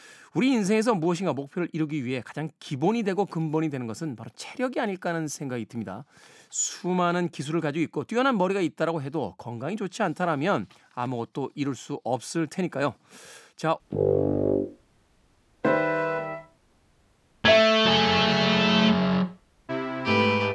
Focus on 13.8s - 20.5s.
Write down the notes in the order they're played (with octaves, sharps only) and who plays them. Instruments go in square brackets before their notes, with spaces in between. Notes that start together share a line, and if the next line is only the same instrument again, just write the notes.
[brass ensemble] G1
[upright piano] D#3 G3 [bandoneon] B4 [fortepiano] C5 [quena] E5
[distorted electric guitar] A3 [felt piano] E5 G#6
[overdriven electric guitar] F#3 G#4
[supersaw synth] C3 E4
[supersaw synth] G#2 A3 B5 [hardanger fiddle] G4 B4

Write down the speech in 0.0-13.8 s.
우리 인생에서 무엇인가 목표를 이루기 위해 가장 기본이 되고 근본이 되는 것은 바로 체력이 아닐까 하는 생각이 듭니다. 수많은 기술을 가지고 있고 뛰어난 머리가 있다라고 해도 건강이 좋지 않다라면 아무것도 이룰 수 없을 테니까요. 자,